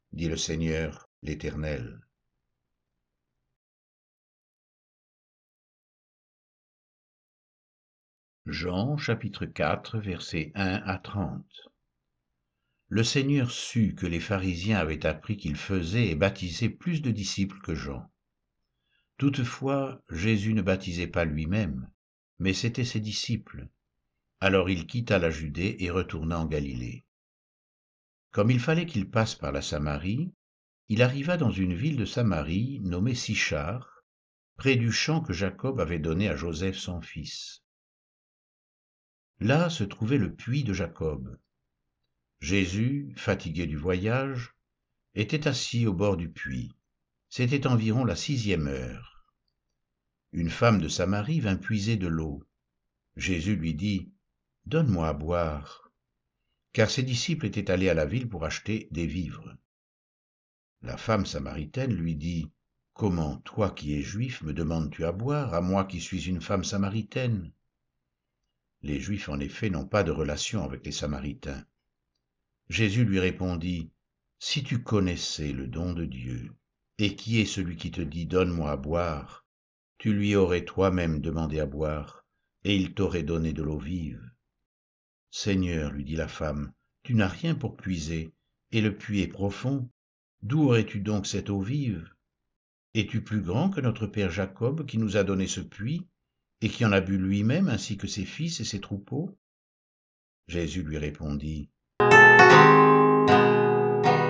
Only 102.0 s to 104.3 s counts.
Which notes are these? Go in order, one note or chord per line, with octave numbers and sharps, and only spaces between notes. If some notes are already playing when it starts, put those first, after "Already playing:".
Already playing: B2 G#3 B3
A4
F#4
D#3 G#3 C4 G4
B2 G#3 B3
D#3 G3 B3